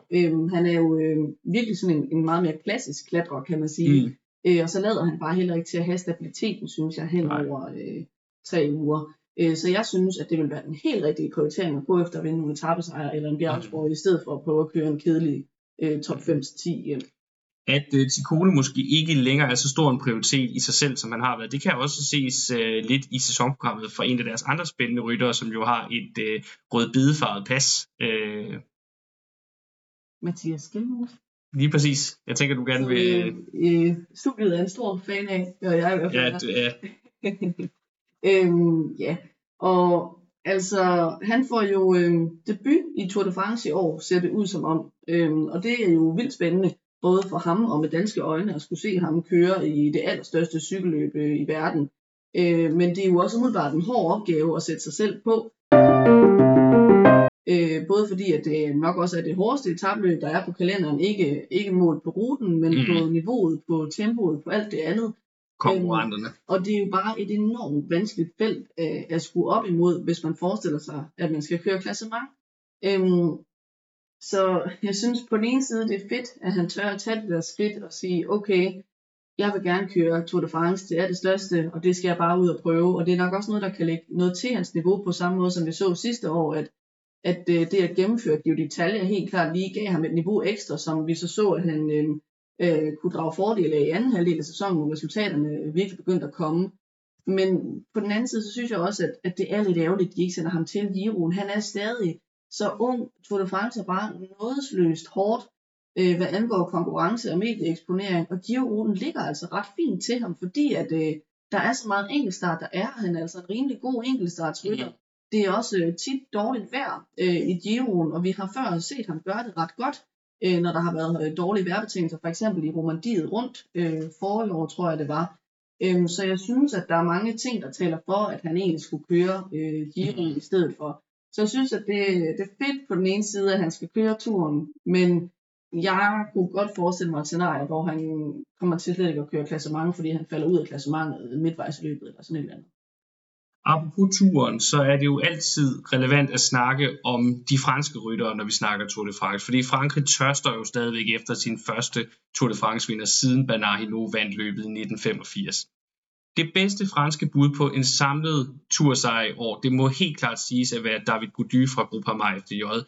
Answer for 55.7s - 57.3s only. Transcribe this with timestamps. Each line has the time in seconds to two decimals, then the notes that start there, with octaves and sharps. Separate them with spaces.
55.72 C3 D5 F5
55.88 C3
56.06 A#3
56.22 G3
56.39 C3
56.56 C3
56.72 A#3
56.89 G3
57.05 C3 C5 D#5